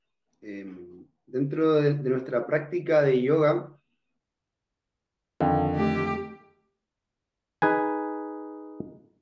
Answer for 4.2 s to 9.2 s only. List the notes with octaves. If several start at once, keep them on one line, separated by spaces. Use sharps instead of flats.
F2 D3 D#3
A3 G4
D#4 G#4 B4 G#5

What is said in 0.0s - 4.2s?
em, dentro de, nuestra práctica de yoga,